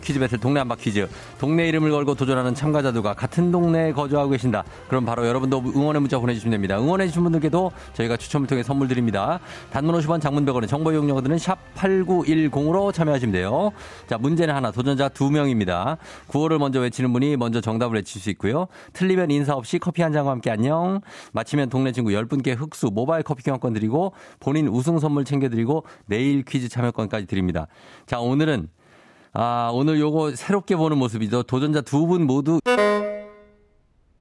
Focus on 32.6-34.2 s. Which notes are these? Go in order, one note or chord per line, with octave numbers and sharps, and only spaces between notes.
B3
G#3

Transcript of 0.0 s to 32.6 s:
퀴즈 배틀 동네 한바 퀴즈. 동네 이름을 걸고 도전하는 참가자들과 같은 동네에 거주하고 계신다. 그럼 바로 여러분도 응원의 문자 보내주시면 됩니다. 응원해주신 분들께도 저희가 추첨을 통해 선물 드립니다. 단문 50원 장문 100원의 정보 이용료들은 샵 8910으로 참여하시면 돼요. 자, 문제는 하나, 도전자 두 명입니다. 구호를 먼저 외치는 분이 먼저 정답을 외칠 수 있고요. 틀리면 인사 없이 커피 한 잔과 함께 안녕. 마치면 동네 친구 10분께 흑수 모바일 커피 교환권 드리고 본인 우승 선물 챙겨드리고 내일 퀴즈 참여권까지 드립니다. 자, 오늘은 아, 오늘 요거 새롭게 보는 모습이죠. 도전자 두분 모두